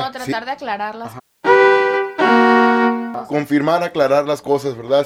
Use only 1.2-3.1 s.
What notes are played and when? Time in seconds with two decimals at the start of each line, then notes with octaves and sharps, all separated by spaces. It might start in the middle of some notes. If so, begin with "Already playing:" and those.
1.44 G4 B4
2.18 A#3 F#4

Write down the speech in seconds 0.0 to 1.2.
Como tratar sí, de aclarar las Ajá.